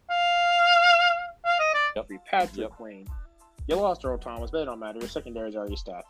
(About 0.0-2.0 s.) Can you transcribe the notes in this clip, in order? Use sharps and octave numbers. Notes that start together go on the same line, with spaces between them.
F5
F5
D#5
D5